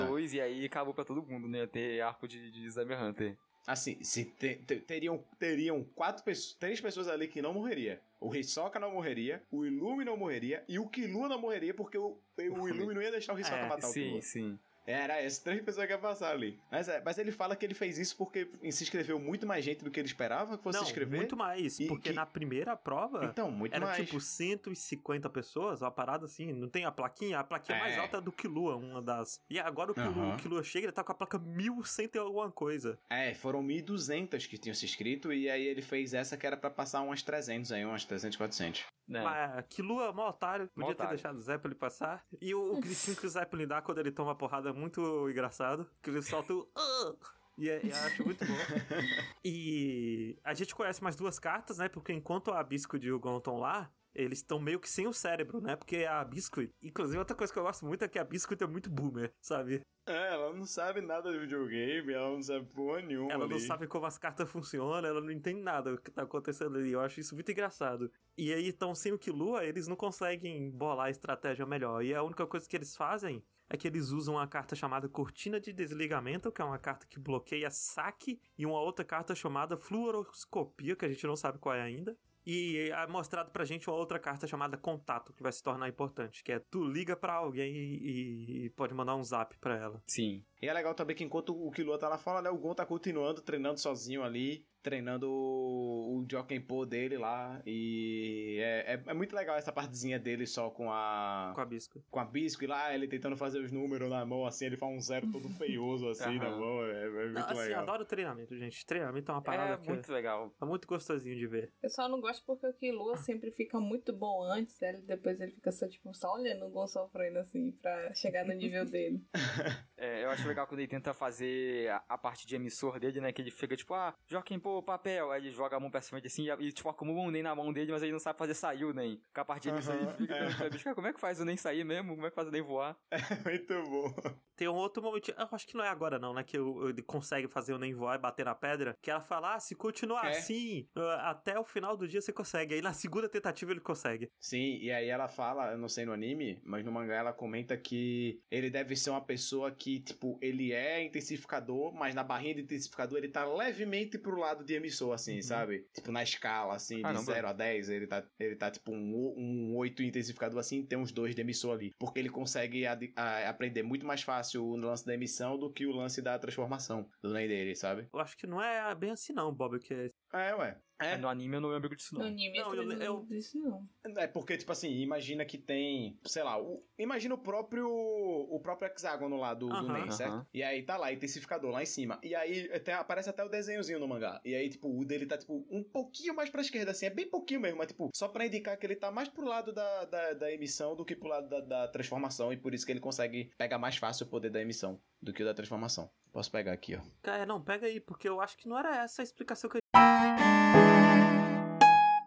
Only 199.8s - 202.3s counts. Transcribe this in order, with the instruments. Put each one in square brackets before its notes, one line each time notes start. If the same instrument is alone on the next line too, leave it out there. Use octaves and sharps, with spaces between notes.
[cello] A#3 [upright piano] G5 B5 E6
[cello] G#3 D4
[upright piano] E3 G#4
[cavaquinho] G#5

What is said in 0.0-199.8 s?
dois e aí acabou pra todo mundo, né? Ter arco de, de Exame Hunter. Assim, se te- te- teriam, teriam quatro pessoas, três pessoas ali que não morreria. O Hisoka não morreria, o Illumin não morreria e o Killua não morreria porque o, o não ia deixar o Hisoka É, matar o sim, Killua. sim. Era essas três pessoas que iam passar ali. Mas, é, mas ele fala que ele fez isso porque se inscreveu muito mais gente do que ele esperava que fosse não, se inscrever. muito mais. E Porque que- na primeira prova... Então, muito Era mais. tipo 150 pessoas, uma parada assim, não tem a plaquinha? A plaquinha É. mais alta é do Killua, uma das. E agora o Aham. o Killua chega, ele tá com a placa 1100 e alguma coisa. É, foram 1.200 que tinham se inscrito e aí ele fez essa que era pra passar umas 300 aí, umas 300, 400. Né? Mas Killua, mó otário, podia Mó ter otário. deixado o Zeppelin passar. E o, o gritinho que o Zeppelin dá quando ele toma porrada é muito engraçado, que ele solta o... E é- eu acho muito bom. e a gente conhece mais duas cartas, né? Porque enquanto a Biscuit e o Gon estão lá, eles estão meio que sem o cérebro, né? Porque a Biscuit... Inclusive, outra coisa que eu gosto muito é que a Biscuit é muito boomer, sabe? É, ela não sabe nada de videogame, ela não sabe porra nenhuma Ela não ali. sabe como as cartas funcionam, ela não entende nada do que tá acontecendo ali. Eu acho isso muito engraçado. E aí, então, sem o Killua, eles não conseguem bolar a estratégia melhor. E a única coisa que eles fazem é que eles usam uma carta chamada Cortina de Desligamento, que é uma carta que bloqueia saque, e uma outra carta chamada Fluoroscopia, que a gente não sabe qual é ainda. E é mostrado pra gente uma outra carta chamada Contato, que vai se tornar importante, que é tu liga pra alguém e, e pode mandar um zap pra ela. Sim. E é legal também que enquanto o Killua tá lá fora, né, o Gon tá continuando treinando sozinho ali, treinando o Jokenpo dele lá. E é, é, é muito legal essa partezinha dele só com a. Com a bisco. Com a bisco e lá ele tentando fazer os números na mão, assim, ele faz um zero todo feioso assim na mão. É, é muito assim, legal. adoro treinamento, gente. Treinamento é uma parada É que muito legal. é muito gostosinho de ver. Eu só não gosto porque o Killua sempre fica muito bom antes, né? depois ele fica só, tipo, só olhando o Gon sofrendo, assim, pra chegar no nível dele. É, eu acho legal quando ele tenta fazer a, a parte de emissor dele, né? Que ele fica tipo, ah, Joaquim, pô, papel. Aí ele joga a mão pra cima de assim e, tipo, acumula um nem na mão dele, mas ele não sabe fazer sair o nem. Com a parte de emissor, ele Aham, fica é. bicho, "Cara, como é que faz o nem sair mesmo? Como é que faz o nem voar? muito bom. Tem um outro momento, eu acho que não é agora não, né? Que ele consegue fazer o nem voar e bater na pedra. Que ela fala, ah, se continuar É. assim, ah, até o final do dia você consegue. Aí na segunda tentativa ele consegue. Sim, e aí ela fala, eu não sei no anime, mas no mangá ela comenta que ele deve ser uma pessoa que, tipo, ele é intensificador, mas na barrinha de intensificador ele tá levemente pro lado de emissor, assim, sabe? Tipo, na escala, assim, de Caramba. 0 a 10, ele tá, ele tá tipo um, um 8 intensificador, assim, tem uns dois de emissor ali. Porque ele consegue ad- a- aprender muito mais fácil o lance da emissão do que o lance da transformação do Nen dele, sabe? Eu acho que não é bem assim não, Bob, que É, ué. É, No anime eu não lembro disso, No não. anime Não, eu, eu- não eu- disso não. É porque, tipo assim, imagina que tem, sei lá, o- imagina o próprio o próprio hexágono lá do, do Aham. Nen, certo? Aham. E aí tá lá, intensificador lá em cima. E aí até, aparece até o desenhozinho no mangá. E aí, tipo, o dele tá, tipo, um pouquinho mais pra esquerda, assim, é bem pouquinho mesmo, mas, tipo, só pra indicar que ele tá mais pro lado da, da, da emissão do que pro lado da, da transformação. E por isso que ele consegue pegar mais fácil o poder da emissão do que o da transformação. Posso pegar aqui, ó. É, não, pega aí, porque eu acho que não era essa a explicação que a